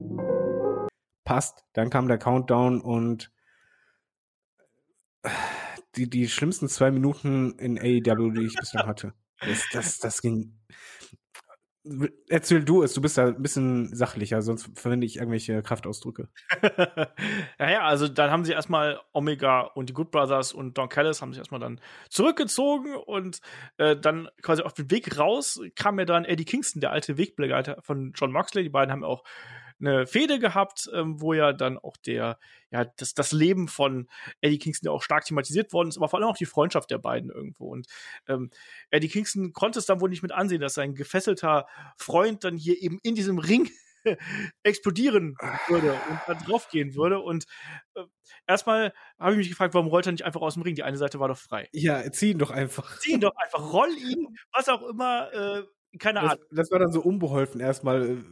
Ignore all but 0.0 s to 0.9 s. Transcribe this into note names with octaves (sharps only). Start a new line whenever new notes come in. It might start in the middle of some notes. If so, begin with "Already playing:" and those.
Already playing: A1 D#3 F#3
F#3
C5
F#3 B4
F#3
G4
G#4